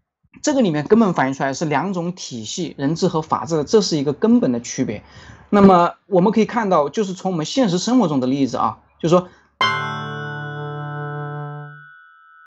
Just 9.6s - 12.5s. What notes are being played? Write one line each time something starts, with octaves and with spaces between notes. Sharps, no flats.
A2 D3 G4 C#5 C6 E6 F#6 G6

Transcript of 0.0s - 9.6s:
这个里面根本反映出来是两种体系，人治和法治的，这是一个根本的区别。那么我们可以看到，就是从我们现实生活中的例子啊，就是说，